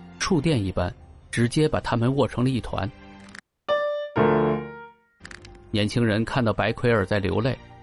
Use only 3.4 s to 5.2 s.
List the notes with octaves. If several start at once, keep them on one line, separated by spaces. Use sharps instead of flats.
D5
D2 D3 F3 A3 A#4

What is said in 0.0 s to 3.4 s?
触电一般，直接把他们握成了一团。